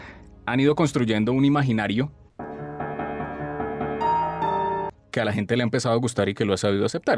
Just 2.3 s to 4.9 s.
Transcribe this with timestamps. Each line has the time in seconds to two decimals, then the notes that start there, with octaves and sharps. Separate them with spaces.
2.39 D2
2.59 D3
2.80 D2
2.99 D2
3.20 D2
3.40 D3
3.60 D2
3.81 D2
4.01 A1 A#5
4.21 A1
4.42 G3 A5
4.62 A1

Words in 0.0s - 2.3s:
Han ido construyendo un imaginario